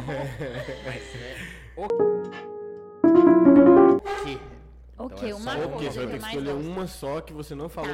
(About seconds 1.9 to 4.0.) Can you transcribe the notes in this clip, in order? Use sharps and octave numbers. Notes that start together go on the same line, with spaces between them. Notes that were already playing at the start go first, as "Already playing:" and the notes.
Already playing: A#4
G#4
E4
F4
E4
C#4
C#4
F4
G4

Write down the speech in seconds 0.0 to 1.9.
Mas é o